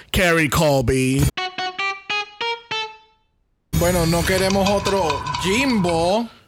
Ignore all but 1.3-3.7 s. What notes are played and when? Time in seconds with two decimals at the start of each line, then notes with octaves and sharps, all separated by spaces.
1.38 F#4
1.59 F#4
1.80 G4
2.10 G#4
2.41 A#4
2.72 A4